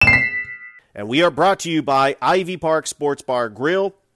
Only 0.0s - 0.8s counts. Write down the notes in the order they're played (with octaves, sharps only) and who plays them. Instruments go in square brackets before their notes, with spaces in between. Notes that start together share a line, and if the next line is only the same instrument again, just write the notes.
[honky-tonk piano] E7
C7
B6